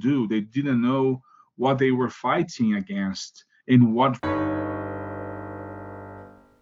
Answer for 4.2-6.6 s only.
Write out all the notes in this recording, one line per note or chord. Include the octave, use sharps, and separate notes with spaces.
G1 D#4 B4 C#5